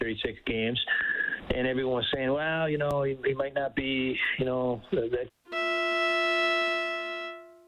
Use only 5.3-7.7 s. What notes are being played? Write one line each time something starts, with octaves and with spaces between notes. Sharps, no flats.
F4 E5